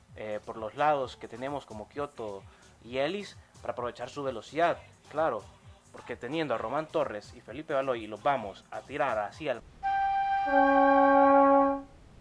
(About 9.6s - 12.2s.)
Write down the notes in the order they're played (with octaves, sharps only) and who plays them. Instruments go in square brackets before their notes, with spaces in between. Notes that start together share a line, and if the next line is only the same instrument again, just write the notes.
[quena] G5
[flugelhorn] C#4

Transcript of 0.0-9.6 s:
eh, por los lados que tenemos como Kioto y Ellis para aprovechar su velocidad. Claro, porque teniendo a Román Torres y Felipe Baloy y los vamos a tirar así al